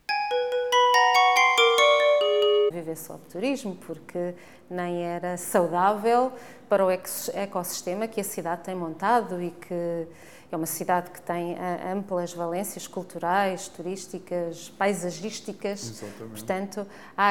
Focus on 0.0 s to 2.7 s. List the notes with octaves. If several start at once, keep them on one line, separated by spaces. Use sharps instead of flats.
G5 G#5 G#6
B4
B4
B4 B5 B6
F#5 A#5 A#6
F#5 C#6 C#7
G5 C6 C7
A#4 D6 D7
D5 C#6 C#7
D5
G#4
G#4